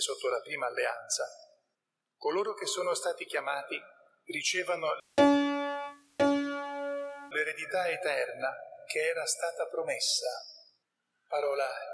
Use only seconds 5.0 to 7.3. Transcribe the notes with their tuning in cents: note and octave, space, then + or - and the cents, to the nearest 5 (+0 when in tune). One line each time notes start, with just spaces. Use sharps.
C#4 +45
C#4 +35